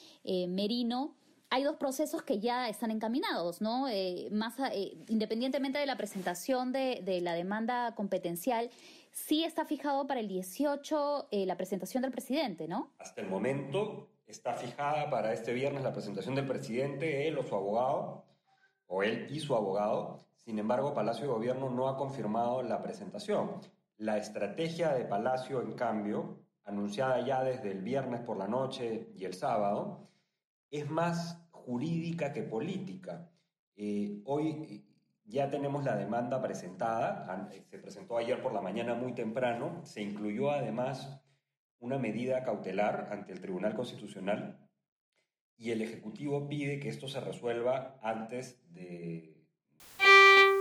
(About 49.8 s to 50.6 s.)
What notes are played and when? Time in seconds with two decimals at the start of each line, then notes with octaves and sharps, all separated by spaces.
50.01 G4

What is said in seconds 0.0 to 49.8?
eh, Merino, hay dos procesos que ya están encaminados, ¿no? más independientemente de la presentación de, la demanda competencial, sí está fijado para el 18 la presentación del presidente, ¿no? Hasta el momento está fijada para este viernes la presentación del presidente, él o su abogado o él y su abogado. Sin embargo, Palacio de Gobierno no ha confirmado la presentación. La estrategia de Palacio, en cambio, anunciada ya desde el viernes por la noche y el sábado, es más jurídica que política. Eh, hoy eh, ya tenemos la demanda presentada, se presentó ayer por la mañana muy temprano, se incluyó además una medida cautelar ante el Tribunal Constitucional y el Ejecutivo pide que esto se resuelva antes de,